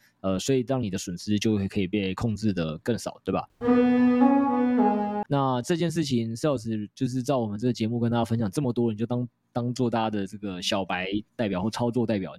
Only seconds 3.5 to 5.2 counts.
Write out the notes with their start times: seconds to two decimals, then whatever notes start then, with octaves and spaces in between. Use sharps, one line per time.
3.62 B3
4.21 C#4
4.50 B3
4.79 G#3